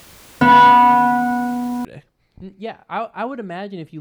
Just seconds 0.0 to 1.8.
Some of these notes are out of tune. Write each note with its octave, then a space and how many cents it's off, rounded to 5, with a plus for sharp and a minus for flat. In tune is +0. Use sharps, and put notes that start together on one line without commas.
B3 -15